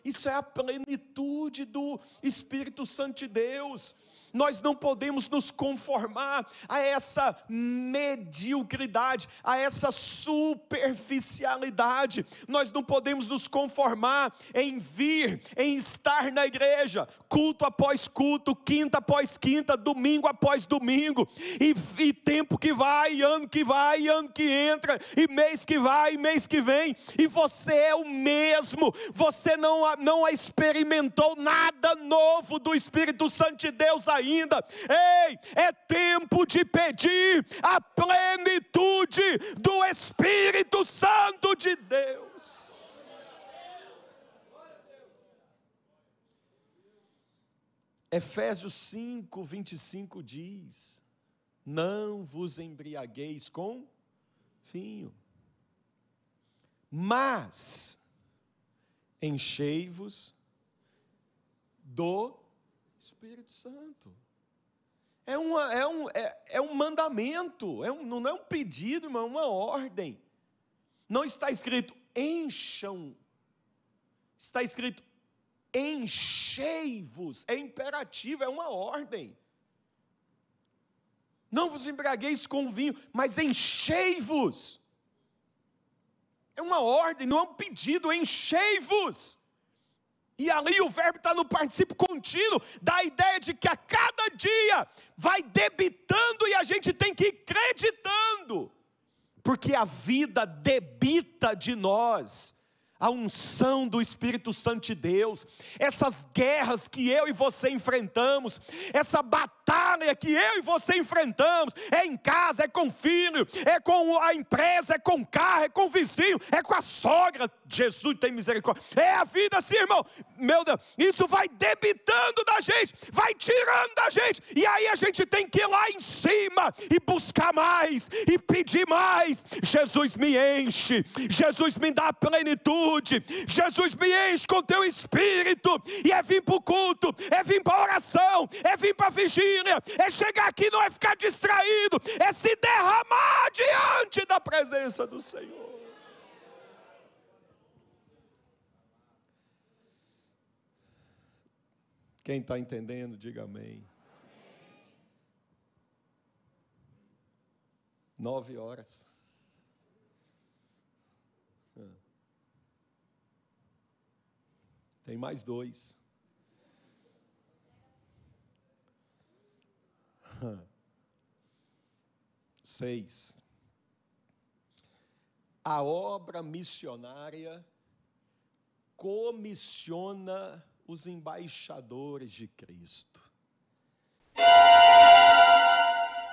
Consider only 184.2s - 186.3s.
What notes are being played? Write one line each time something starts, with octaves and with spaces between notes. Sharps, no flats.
F5 G5 A#5 B5 F6 F#6